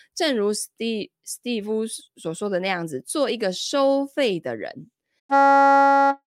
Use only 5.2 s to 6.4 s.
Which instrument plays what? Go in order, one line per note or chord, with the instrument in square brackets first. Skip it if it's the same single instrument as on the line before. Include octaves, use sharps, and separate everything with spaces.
[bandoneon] C#4